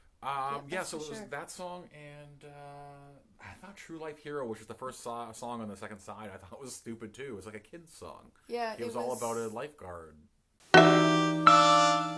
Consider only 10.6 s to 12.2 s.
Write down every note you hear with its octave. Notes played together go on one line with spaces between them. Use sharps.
E3 D#4 F#4 G4 D5 E5
D4 F5 A5 E6